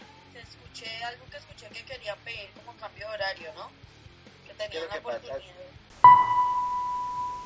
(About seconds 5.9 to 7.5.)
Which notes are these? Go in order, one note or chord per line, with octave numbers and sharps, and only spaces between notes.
B5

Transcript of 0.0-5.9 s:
Que escuché algo que escuché que querían pedir como cambio de horario, ¿no? Que tenían Creo la que pasa- oportunidad.